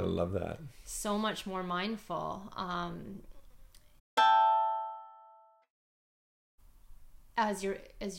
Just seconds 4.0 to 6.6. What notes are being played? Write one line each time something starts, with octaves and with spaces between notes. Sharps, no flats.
E5 G5 A5